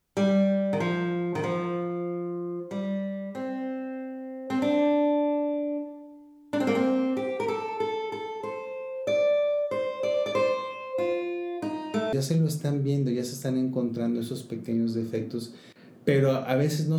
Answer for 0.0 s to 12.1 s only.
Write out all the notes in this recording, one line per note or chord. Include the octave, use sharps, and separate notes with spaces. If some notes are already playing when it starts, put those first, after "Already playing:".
G3
D#3
F3
D#3
F3
G3
C4
C4
D4
D4
C4
A#3
C4
G4
A#4
A4
A4
A4
C5
D5
C5
D5
D5
C5
F4
D#4
A3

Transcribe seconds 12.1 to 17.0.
ya se lo están viendo, ya se están encontrando esos pequeños defectos, pero a veces no